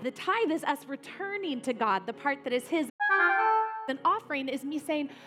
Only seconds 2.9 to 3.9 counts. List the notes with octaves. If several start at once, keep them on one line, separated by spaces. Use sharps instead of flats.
G#5
G4
F4
G5
A4